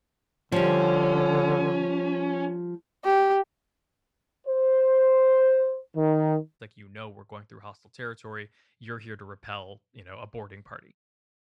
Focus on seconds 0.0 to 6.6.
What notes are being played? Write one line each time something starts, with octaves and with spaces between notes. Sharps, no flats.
D3 F3 G3 C#4
G4
C5
D#3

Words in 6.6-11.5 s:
Like you know we're going through hostile territory. You're here to repel, you know, a boarding party.